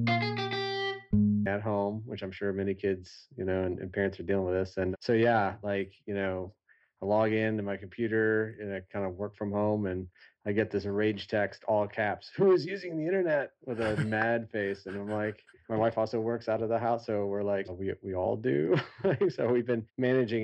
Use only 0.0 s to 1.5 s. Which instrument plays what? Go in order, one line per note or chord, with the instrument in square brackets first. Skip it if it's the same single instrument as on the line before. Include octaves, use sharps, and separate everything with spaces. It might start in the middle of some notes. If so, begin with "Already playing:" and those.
Already playing: [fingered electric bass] A#2 A#3
[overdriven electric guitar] F4
G#4
G4
G4
[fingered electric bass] G#2 G#3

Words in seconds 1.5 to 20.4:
at home, which I'm sure many kids, you know, and, and parents are dealing with this. And so, yeah, like you know, I log in to my computer and I kind of work from home and I get this rage text, all caps, who is using the internet with a mad face. And I'm like, my wife also works out of the house. So we're like, we, we all do. so we've been managing